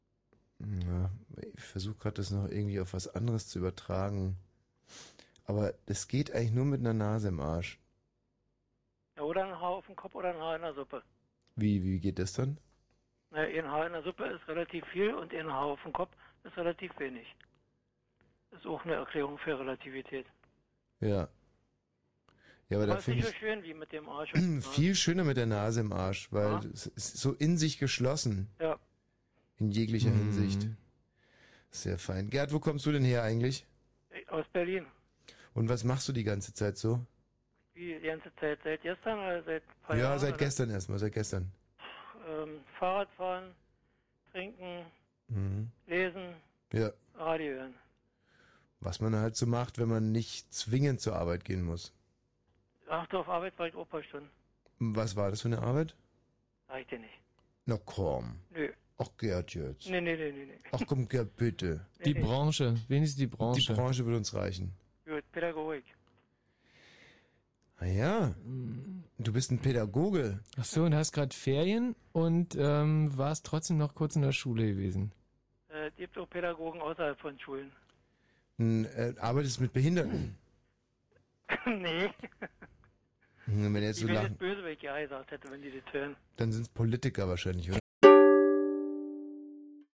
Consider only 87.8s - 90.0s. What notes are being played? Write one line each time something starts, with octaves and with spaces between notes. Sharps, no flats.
D4 G4 C#5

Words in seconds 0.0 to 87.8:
ja, ich versuche gerade das noch irgendwie auf was anderes zu übertragen. Aber das geht eigentlich nur mit einer Nase im Arsch. Ja, oder ein Haar auf dem Kopf oder ein Haar in der Suppe. Wie, wie geht das dann? Na, ein Haar in der Suppe ist relativ viel und ein Haar auf dem Kopf ist relativ wenig. Das ist auch eine Erklärung für Relativität. Ja. Ja, aber Aber da ist nicht finde so ich schön wie mit dem Arsch. der viel schöner mit der Nase im Arsch, weil Ja. es ist so in sich geschlossen. Ja. In jeglicher Hinsicht. Sehr fein. Gerd, wo kommst du denn her eigentlich? Nase. Aus Berlin. Und was machst du die ganze Zeit so? Wie die ganze Zeit? Seit gestern oder seit ein paar ja, Jahren, seit oder? gestern erstmal, seit gestern. Ähm, Fahrradfahren, trinken, Mhm. lesen, Ja. Radio hören. Was man halt so macht, wenn man nicht zwingend zur Arbeit gehen muss. Ach, du, auf Arbeit war ich auch ein paar Stunden. Was war das für eine Arbeit? Sag ich dir nicht. Na komm. Nö. Ach Gerd jetzt. Nee, nee, nee, nee, nee. Ach komm, Gerd, bitte. Die Branche, wenigstens die Branche. Die Branche wird uns reichen. Gut, Pädagogik. Ah ja. Du bist ein Pädagoge. Ach so, und hast gerade Ferien und ähm, warst trotzdem noch kurz in der Schule gewesen. Äh, es gibt auch Pädagogen außerhalb von Schulen. Äh, arbeitest mit Behinderten. nee. Hm, Wenn jetzt Die so lachen, jetzt böse, wenn ich ja gesagt hätte, wenn die das hören. dann sind es Politiker wahrscheinlich, oder?